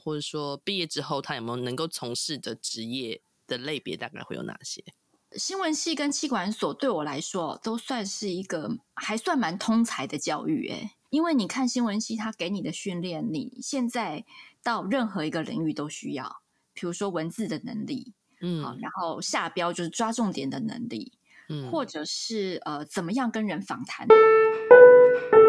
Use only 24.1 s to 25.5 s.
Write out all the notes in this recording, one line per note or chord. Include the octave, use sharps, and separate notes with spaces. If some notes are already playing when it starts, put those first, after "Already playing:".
Already playing: A4
B4
A4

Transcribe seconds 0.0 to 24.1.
或者说毕业之后，他有没有能够从事的职业的类别，大概会有哪些？新闻系跟气管所对我来说，都算是一个还算蛮通才的教育。诶，因为你看新闻系，他给你的训练，你现在到任何一个领域都需要，比如说文字的能力，嗯，好，然后下标就是抓重点的能力。嗯，或者是呃，怎么样跟人访谈？